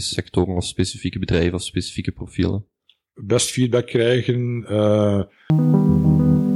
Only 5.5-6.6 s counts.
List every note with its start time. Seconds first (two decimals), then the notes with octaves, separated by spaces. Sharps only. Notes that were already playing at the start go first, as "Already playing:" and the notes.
Already playing: D#3
5.59 B3
5.74 G3
5.89 E2
6.04 D#3
6.19 B3
6.34 G3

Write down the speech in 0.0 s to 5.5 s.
sectoren, of specifieke bedrijven, of specifieke profielen? Best feedback krijgen, uh,